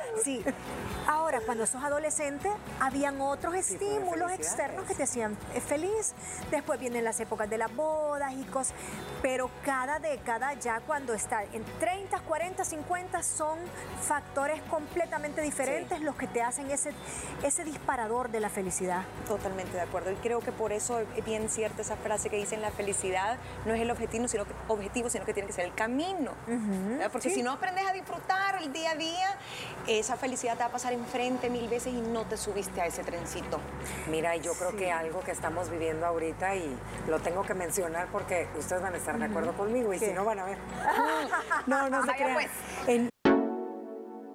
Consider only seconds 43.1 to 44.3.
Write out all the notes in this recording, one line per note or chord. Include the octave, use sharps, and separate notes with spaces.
A3 A#3 C#4 E4 F#4 A4